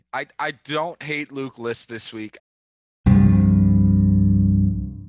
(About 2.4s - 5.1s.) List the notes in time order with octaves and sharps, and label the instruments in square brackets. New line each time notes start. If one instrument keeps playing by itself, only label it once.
[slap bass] C2 G2 C3 F3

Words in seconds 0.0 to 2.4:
I I don't hate Luke List this week.